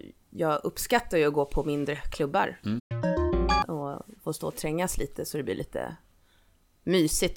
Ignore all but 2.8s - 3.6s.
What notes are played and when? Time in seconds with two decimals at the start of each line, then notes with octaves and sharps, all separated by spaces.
2.91 A#2
3.03 F3 D#4 C#5
3.17 D#2 F4
3.33 A1 F2 F#3 G3
3.49 G#5 D6 G#6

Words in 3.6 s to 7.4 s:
och få stå och trängas lite så det blir lite mysigt.